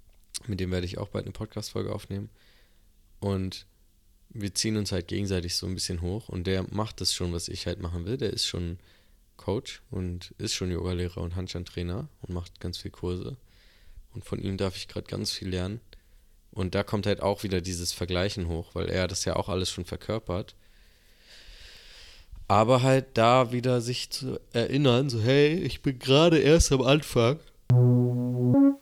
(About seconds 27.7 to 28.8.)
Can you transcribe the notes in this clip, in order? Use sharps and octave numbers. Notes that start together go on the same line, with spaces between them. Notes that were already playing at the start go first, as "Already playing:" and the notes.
Already playing: B2
C#4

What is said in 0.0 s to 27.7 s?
mit dem werde ich auch bald eine Podcast-Folge aufnehmen. Und wir ziehen uns halt gegenseitig so ein bisschen hoch und der macht das schon, was ich halt machen will. Der ist schon Coach und ist schon Yogalehrer und Handstand-Trainer und macht ganz viel Kurse. Und von ihm darf ich gerade ganz viel lernen. Und da kommt halt auch wieder dieses Vergleichen hoch, weil er das ja auch alles schon verkörpert. Aber halt da wieder sich zu erinnern, so hey, ich bin gerade erst am Anfang